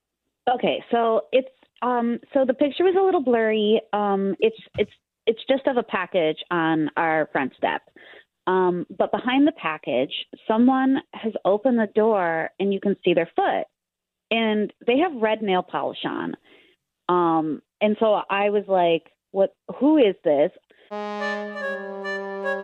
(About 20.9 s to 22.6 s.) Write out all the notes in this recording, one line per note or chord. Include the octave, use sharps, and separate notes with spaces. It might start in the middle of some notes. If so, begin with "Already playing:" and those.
Already playing: G#3
D5
D5
G3 C#5
D5
C#5